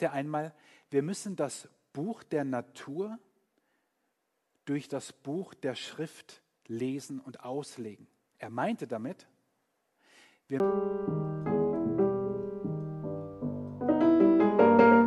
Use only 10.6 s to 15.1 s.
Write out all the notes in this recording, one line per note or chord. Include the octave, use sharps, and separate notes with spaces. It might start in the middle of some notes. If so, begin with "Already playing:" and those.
Already playing: G3 G4
G#3
D#3
E2 G#3 G#4
E4
E1
G3 G4
G#3
D#3
G2
G1
B3
D#4
E4
G3 E4
G#3 G#4
G2 A#3 A#4
A#3 A#4
A#4